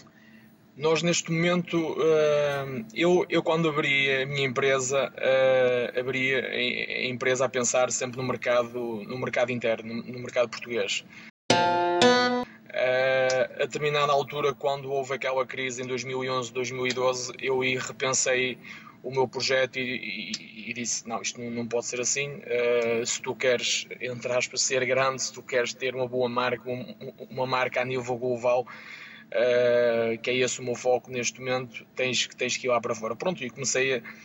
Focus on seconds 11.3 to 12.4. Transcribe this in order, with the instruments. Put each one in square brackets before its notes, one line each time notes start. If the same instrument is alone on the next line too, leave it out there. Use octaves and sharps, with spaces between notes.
[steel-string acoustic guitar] F3
B3